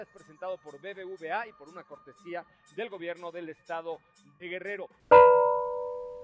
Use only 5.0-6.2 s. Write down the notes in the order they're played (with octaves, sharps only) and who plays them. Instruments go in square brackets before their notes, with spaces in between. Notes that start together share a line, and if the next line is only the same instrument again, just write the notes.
[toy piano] B4 D5 A#5 B5